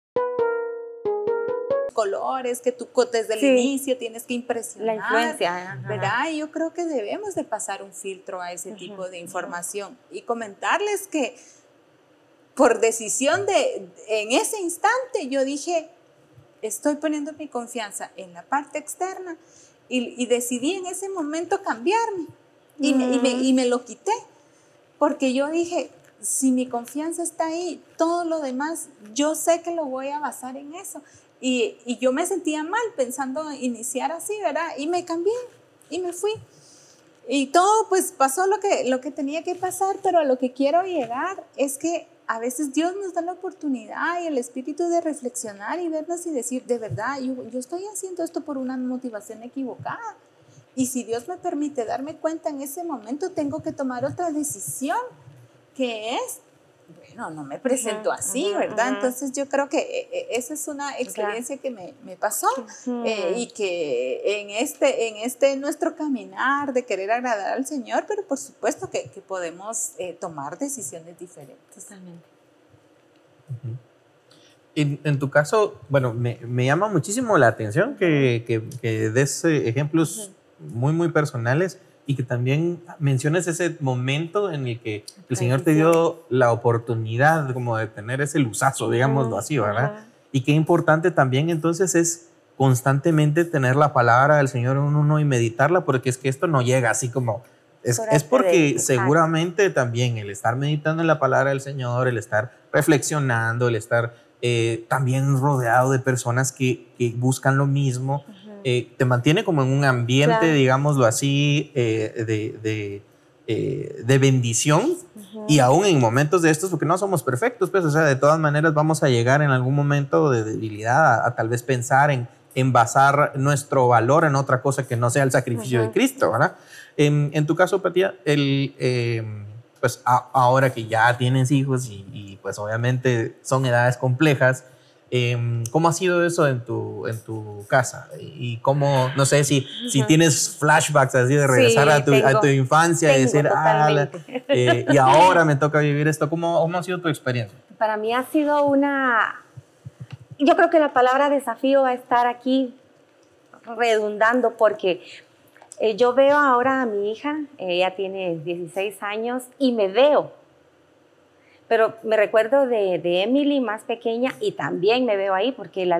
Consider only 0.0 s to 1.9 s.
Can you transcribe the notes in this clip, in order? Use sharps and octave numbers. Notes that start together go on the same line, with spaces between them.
B4
A#4
G#4
A#4
B4
C#5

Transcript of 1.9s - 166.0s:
colores, que tú desde el inicio tienes que impresionar. La influencia. ¿Verdad? Y yo creo que debemos de pasar un filtro a ese tipo de información y comentarles que por decisión de, en ese instante yo dije, estoy poniendo mi confianza en la parte externa y, decidí en ese momento cambiarme y, me, lo quité, porque yo dije, si mi confianza está ahí, todo lo demás, yo sé que lo voy a basar en eso. Y, y, yo me sentía mal pensando iniciar así, ¿verdad? Y me cambié y me fui. Y todo pues pasó lo que, lo que tenía que pasar, pero a lo que quiero llegar es que a veces Dios nos da la oportunidad y el espíritu de reflexionar y vernos y decir, de verdad, yo, yo estoy haciendo esto por una motivación equivocada. Y si Dios me permite darme cuenta en ese momento, tengo que tomar otra decisión, que es bueno, no me presento así, ¿verdad? Entonces yo creo que eh, eh, esa es una experiencia que me, me pasó eh, y que en este, en este nuestro caminar de querer agradar al Señor, pero por supuesto que, que podemos tomar decisiones diferentes. Totalmente. En, tu caso, bueno, me, me, llama muchísimo la atención que, que, que des ejemplos muy, muy personales y que también menciones ese momento en el que el Señor te dio la oportunidad como de tener ese luzazo, digámoslo así, ¿verdad? Y qué importante también entonces es constantemente tener la palabra del Señor en uno y meditarla, porque es que esto no llega así como... Es, es porque seguramente también el estar meditando en la palabra del Señor, el estar reflexionando, el estar eh, también rodeado de personas que, que buscan lo mismo, eh, te mantiene como en un ambiente, digámoslo así, eh, de, eh, de, bendición. Y aún en momentos de estos, porque no somos perfectos, pues, o sea, de todas maneras vamos a llegar en algún momento de debilidad a, tal vez pensar en, en, basar nuestro valor en otra cosa que no sea el sacrificio de Cristo, ¿verdad? En, tu caso, Patia, el, pues ahora que ya tienes hijos y, y, pues obviamente son edades complejas, Em, ¿Cómo ha sido eso en tu, en tu casa? Y cómo, no sé si, si tienes flashbacks así de regresar a, tu, a, tu, infancia y decir, ah, eh, y ahora me toca vivir esto. ¿Cómo, ¿Cómo ha sido tu experiencia? Para mí ha sido una, yo creo que la palabra desafío va a estar aquí redundando porque eh, yo veo ahora a mi hija, ella tiene 16 años y me veo pero me recuerdo de, de, Emily más pequeña y también me veo ahí porque la